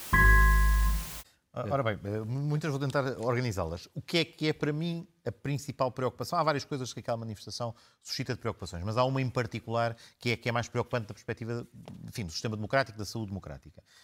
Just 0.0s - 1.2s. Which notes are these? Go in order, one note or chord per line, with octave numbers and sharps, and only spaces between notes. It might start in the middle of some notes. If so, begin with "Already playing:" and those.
G#1 C6 G#6 B6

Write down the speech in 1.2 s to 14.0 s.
Ora bem, eh, muitas vou tentar organizá-las. O que é que é para mim a principal preocupação? Há várias coisas que aquela manifestação suscita de preocupações, mas há uma em particular que é, que é mais preocupante da perspectiva enfim, do sistema democrático, da saúde democrática,